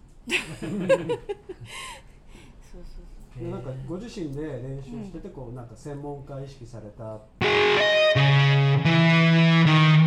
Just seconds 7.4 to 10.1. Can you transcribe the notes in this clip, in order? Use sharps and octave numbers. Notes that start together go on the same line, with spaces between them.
F#3 G#4
D5 D#5
C#3
E3
D#3